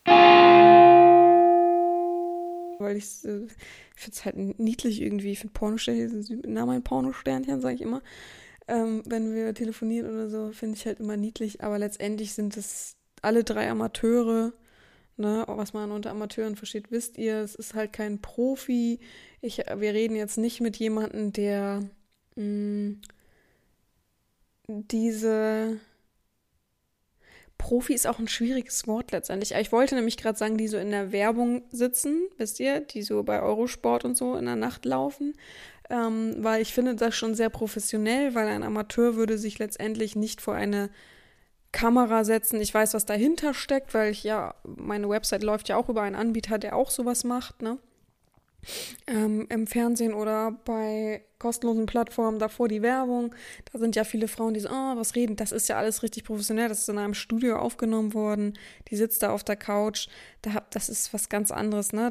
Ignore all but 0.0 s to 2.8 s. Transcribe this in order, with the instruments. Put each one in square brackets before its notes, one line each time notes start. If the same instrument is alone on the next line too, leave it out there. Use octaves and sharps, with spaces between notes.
[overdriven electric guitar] F4 G#4